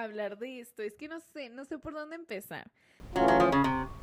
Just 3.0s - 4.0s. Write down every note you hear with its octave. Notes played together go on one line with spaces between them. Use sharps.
E3 F#3 A3 C#4 F4
F#3
F3
C#3
C3